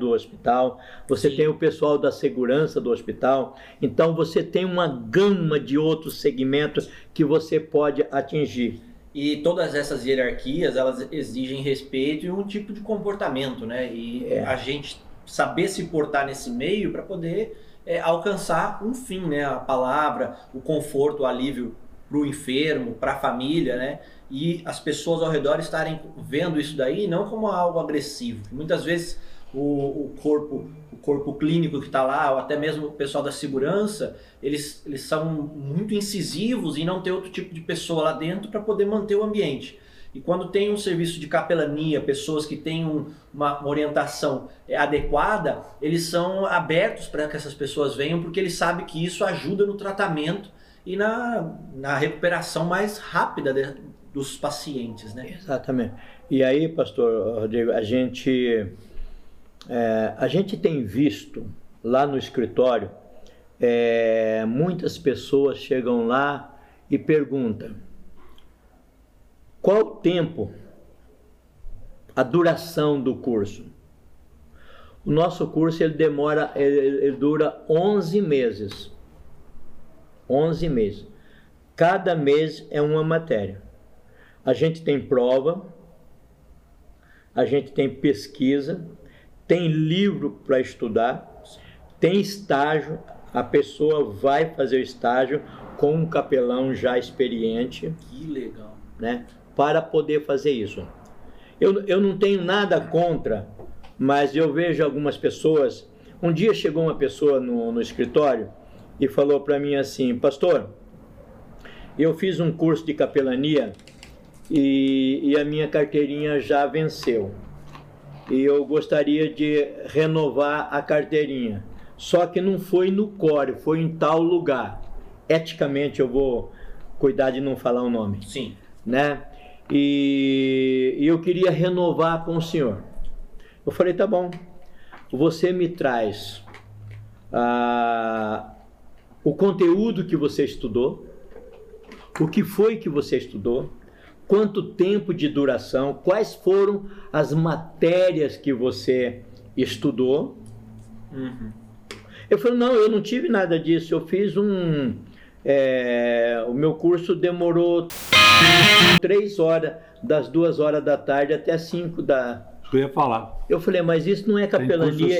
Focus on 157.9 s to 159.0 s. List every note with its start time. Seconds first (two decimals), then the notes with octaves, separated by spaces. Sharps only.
158.13 C5 D#5
158.41 E3 F4
158.63 G#3
158.80 F3 G#3